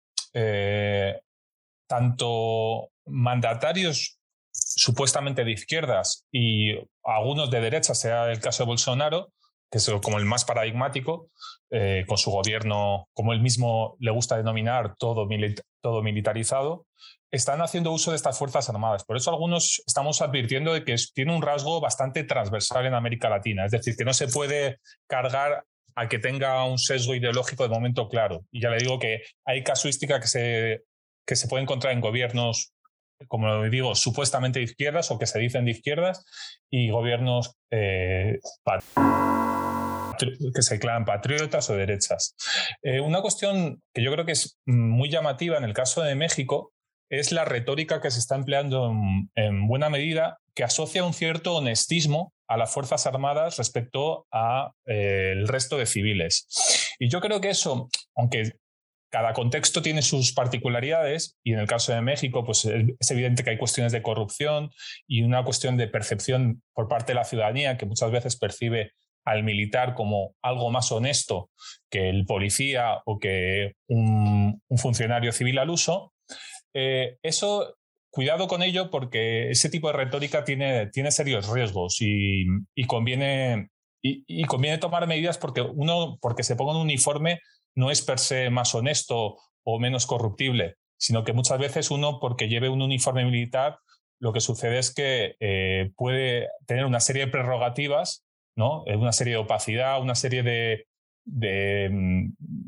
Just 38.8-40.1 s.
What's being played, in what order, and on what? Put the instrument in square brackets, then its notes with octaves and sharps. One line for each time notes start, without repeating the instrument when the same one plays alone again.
[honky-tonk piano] F#1